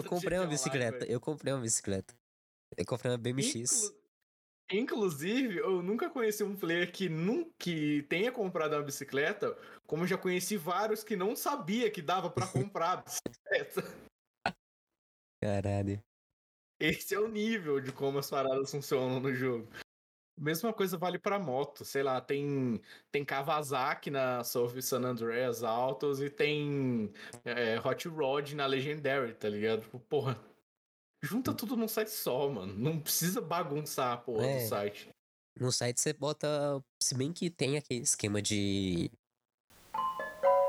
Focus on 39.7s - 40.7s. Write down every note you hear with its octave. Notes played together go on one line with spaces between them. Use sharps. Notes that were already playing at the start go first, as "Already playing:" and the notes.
A5 C6
D#5
C#5 F#5 B5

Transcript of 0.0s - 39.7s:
comprei uma bicicleta, velho. eu comprei uma bicicleta. Eu comprei uma BMX. Inclu- Inclusive, eu nunca conheci um player que, nunca, tenha comprado uma bicicleta, como já conheci vários que não sabia que dava pra comprar a bicicleta. Caralho. Esse é o nível de como as paradas funcionam no jogo. Mesma coisa vale pra moto, sei lá, tem tem Kawasaki na Surf San Andreas Autos e tem é, Hot Rod na Legendary, tá ligado? Tipo, porra, junta tudo num site só, mano. Não precisa bagunçar a porra É. do site. No site você bota. Se bem que tem aquele esquema de.